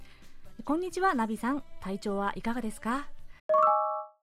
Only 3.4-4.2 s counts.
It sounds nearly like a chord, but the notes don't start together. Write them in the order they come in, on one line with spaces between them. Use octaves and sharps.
D#5 C#6 D6 E6 G#5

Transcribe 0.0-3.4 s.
こんにちはナビさん。体調はいかがですか？